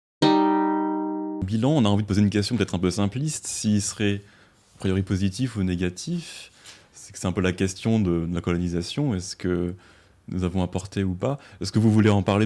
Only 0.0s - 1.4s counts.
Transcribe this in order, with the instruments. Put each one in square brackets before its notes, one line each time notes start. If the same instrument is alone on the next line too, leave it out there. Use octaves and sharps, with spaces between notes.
[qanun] G3 D#4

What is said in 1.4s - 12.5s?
bilan, on a envie de poser une question peut-être un peu simpliste, s'il serait a priori positif ou négatif c'est que c'est un peu la question de, la colonisation. Est-ce que nous avons apporté ou pas? Est-ce que vous voulez en parler